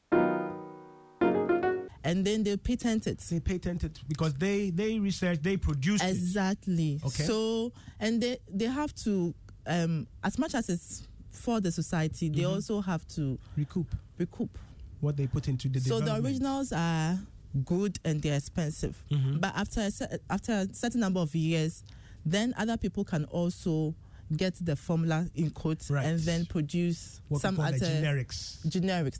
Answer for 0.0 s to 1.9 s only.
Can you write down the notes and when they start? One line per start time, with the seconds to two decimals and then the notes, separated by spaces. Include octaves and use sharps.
0.12 D#3 F#3 B3 D#4 F4
1.21 C#3 F#3 A#3 D#4 F4
1.35 G#4
1.49 F4
1.63 F#4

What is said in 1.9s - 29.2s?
And then they patent it. They patent it because they they research, they produce it. Exactly. Okay. So and they they have to um as much as it's for the society, they Mhm. also have to recoup recoup. what they put into the so the originals are good and they're expensive Mhm. but after a, after a certain number of years then other people can also get the formula in quotes Right. and then produce What some at generics. generics.